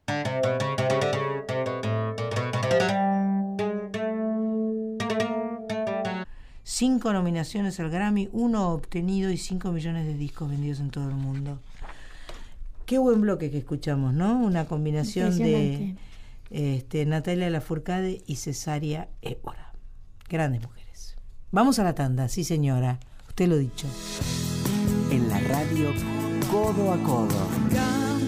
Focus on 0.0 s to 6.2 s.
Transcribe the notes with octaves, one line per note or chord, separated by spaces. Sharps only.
D3
C3
B2
C#3
C3
C#3
D3
C#3
C3
B2
A2
A#2
A#2
B2
B2
C3
F3
F#3
G3
G#3
A3
A#3
A3
A#3
A3
G3
F#3